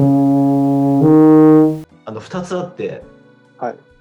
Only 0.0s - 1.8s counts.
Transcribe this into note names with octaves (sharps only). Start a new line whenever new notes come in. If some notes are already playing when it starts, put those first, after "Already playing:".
Already playing: C#3
D#3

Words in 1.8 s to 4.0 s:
あの2つあって。はい。